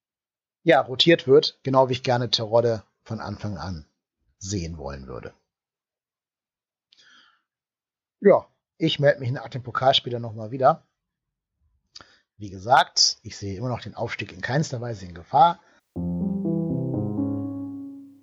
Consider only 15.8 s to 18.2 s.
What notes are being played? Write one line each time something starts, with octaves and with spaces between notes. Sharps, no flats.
F2
G3
E3
C3
G#2
C#4